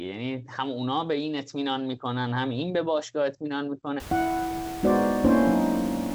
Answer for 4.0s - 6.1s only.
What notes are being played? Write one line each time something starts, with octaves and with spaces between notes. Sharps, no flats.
E4 F#5
G#3 B3 D#4 F#4 C5 D5
A#3 C#4 D4 E4 C5 C#5
F#3 D#4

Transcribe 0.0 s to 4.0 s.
یعنی هم اونا به این اطمینان می‌کنن هم این به باشگاه اطمینان می‌کنه.